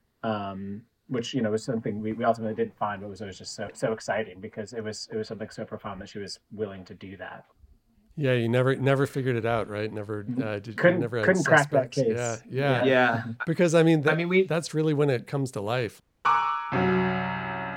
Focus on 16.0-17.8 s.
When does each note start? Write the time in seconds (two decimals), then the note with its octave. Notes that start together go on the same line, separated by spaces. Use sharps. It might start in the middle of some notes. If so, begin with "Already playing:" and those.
16.25 G#5 A#5 C#6 D6 E6 F#6
16.72 C2 F#2 F#3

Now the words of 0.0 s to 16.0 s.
um, which you know was something we, we ultimately didn't find, but was always just so so exciting because it was it was something so profound that she was willing to do that. Yeah, you never never figured it out, right? Never uh, did. Couldn't- never had couldn't crack that case. Yeah, yeah, yeah. Because I mean, that, I mean, we- that's really when it comes to life.